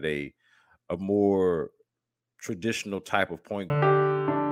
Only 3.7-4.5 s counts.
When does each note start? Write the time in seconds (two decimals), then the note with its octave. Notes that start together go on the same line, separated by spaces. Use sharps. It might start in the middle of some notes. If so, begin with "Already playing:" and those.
Already playing: D3
3.82 G4
4.28 D4